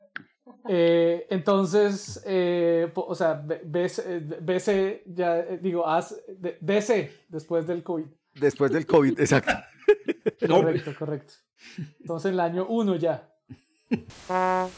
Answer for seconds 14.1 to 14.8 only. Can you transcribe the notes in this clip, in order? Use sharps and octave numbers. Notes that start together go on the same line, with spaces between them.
F#3